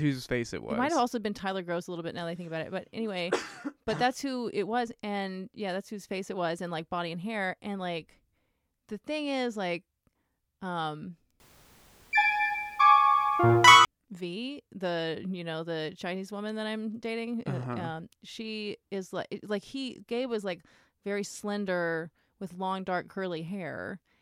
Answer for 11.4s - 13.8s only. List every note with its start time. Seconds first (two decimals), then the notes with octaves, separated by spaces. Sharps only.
12.13 G#5 A6 D7
12.79 G#5 C#6 D6
13.39 A#2 F4
13.64 B5 C#6 D#6 E6 F#6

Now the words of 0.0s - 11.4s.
whose face it was. It might have also been Tyler Gross a little bit now that I think about it. But anyway, but that's who it was. And yeah, that's whose face it was and like body and hair. And like the thing is like um